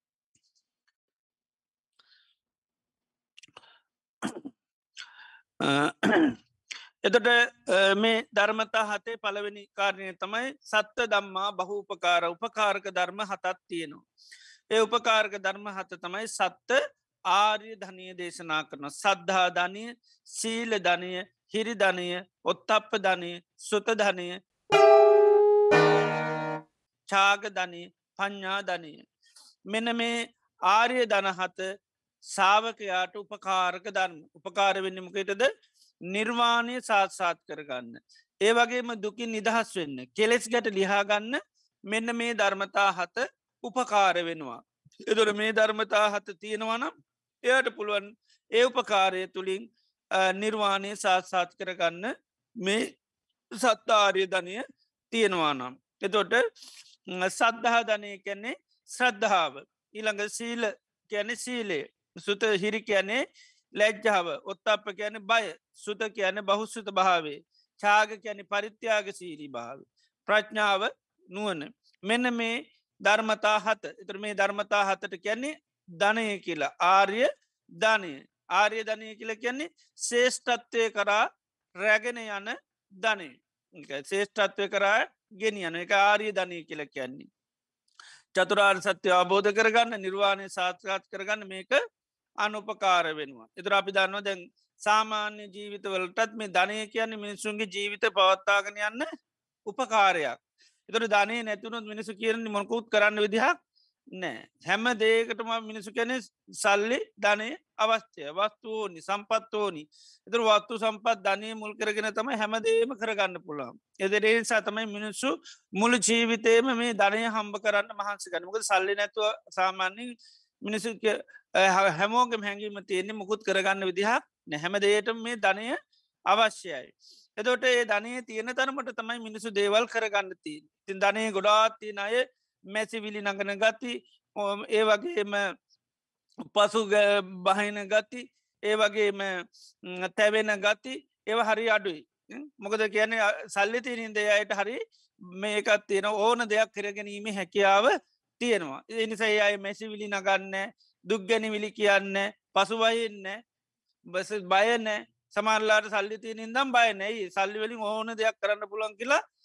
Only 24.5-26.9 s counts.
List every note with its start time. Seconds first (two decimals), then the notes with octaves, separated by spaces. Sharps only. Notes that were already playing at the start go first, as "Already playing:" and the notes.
24.72 G4 G#4 E5
25.71 D#3 A#3 D4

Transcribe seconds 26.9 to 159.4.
චාග ධනය පඤ්ඥා ධනය. මෙන මේ ආර්ය දනහත සාාවකයාට උපකාරක ධර්ම උපකාර වෙන්නමකටද නිර්වාණය සාත්සාත් කරගන්න. ඒ වගේම දුකින් නිදහස් වෙන්න කෙලෙස් ගැට ලිහාගන්න මෙන්න මේ ධර්මතා හත උපකාර වෙනවා. එදොර මේ ධර්මතා හත තියෙනවනම් එයට පුළුවන් ඒ උපකාරය තුළින් නිර්වාණය සාත්සාත් කරගන්න මේ සත්තාර්ය ධනය තියෙනවා නම්. එතොට සද්ධහා ධනය කැන්නේ ශ්‍රද්ධාව. ඊළඟ සීල කැන සීලේ සුත හිරි කියන්නේ ලැජ්ජාව. ඔත්තප කියන බය. සුත කියන බහුස්සුත භාවේ චාග කැනෙ පරිත්‍යාග සීරී භාව. ප්‍රඥාව නුවන. මෙන්න මේ ධර්මතා හත එතර මේ ධර්මතා හතට කියන්නේ ධනය කියලා ආර්ය ධනය ආර්ය ධනය කියල කියන්නේ ශේෂ්ඨත්වය කරා රැගෙන යන ධනය ශේෂ්ඨත්වය කරා ගෙනියන එක ආර්ය ධනය කියල කියන්නේ. චතුරාර් සත්‍යය අබෝධ කරගන්න නිර්වාණය සාත්කාත් කරගන්න මේක අනුපකාර වෙනවා. එතුර අපි දන්නවා දැන් සාමාන්‍ය ජීවිතවලටත් මේ ධනය කියන්න මිනිස්සුන්ගේ ජීවිත පවත්තාගෙන යන්න උපකාරයක්. එතට ධනය නැතුනොත් මිනිසු කියරන්නේ මොකුත් කරන්න විදිහක් නෑ. හැම දේකටම මිනිසු කැනෙ සල්ලි ධනය අවස්්‍යය වස්තුූනි සම්පත්තෝනි එතර වත්තු සම්පත් ධනය මුල් කරගෙන තම හැමදේම කරගන්න පුළාම් එදරේ සතමයි මිනිස්සු මුළු ජීවිතේම මේ ධනය හම්බ කරන්න මහන්සිකනමක සල්ලි නැතුව සාමාන්‍යින් මිනිසු හැමෝගම හැඟීම තියෙන්නේ මුකුත් කරගන්න විදිහක් නැහැම දේට මේ ධනය අවශ්‍යයි. එතොට ඒ ධනය තියෙන තරමට තමයි මිනිසු දේවල් කරගන්නති. තින් ධනය ගොඩාත්තිය අය මැසිවිලි නගන ගති ඒ වගේම පසු බහින ගති ඒ වගේම තැවෙන ගති ඒව හරි අඩුයි. මොකද කියන සල්ලි තිනින්ද අයට හරි මේකත් තියෙන ඕන දෙයක් කරගැනීම හැකියාව තියෙනවා. එනිසා අය මැසිවිලි නගන්න දුක්ගැනි විලි කියන්න පසුවහින්න බස බයනෑ සමල්ලාට සල්ලි තියන ඉදම් බයනැයි සල්ලිවලින් ඕන දෙයක් කරන්න පුළන් කියලා